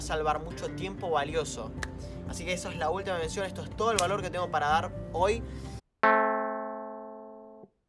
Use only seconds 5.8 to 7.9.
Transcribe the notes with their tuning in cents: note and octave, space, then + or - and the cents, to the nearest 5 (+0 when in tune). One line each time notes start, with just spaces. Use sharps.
A3 -15 C4 +30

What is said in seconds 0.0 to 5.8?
a salvar mucho tiempo valioso. Así que esa es la última mención, esto es todo el valor que tengo para dar hoy.